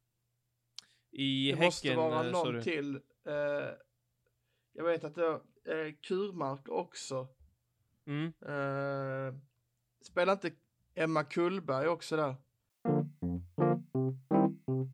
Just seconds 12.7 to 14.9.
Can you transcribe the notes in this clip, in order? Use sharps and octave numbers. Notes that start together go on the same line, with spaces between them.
D3 F3 A#3
F2
D3 F3 A#3
C3
D#3 G3 C4 E4
C3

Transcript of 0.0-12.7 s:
I det häcken, måste vara eh, någon sorry. till. Eh, jag vet att det är eh, Kurmark också. Mm. Eh, spelar inte Emma Kullberg också där?